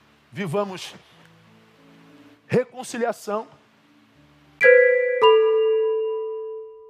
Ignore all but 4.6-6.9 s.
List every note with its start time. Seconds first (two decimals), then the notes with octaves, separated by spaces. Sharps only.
4.61 B4 C5 G#6 B6 D7
5.22 A4 B5 F7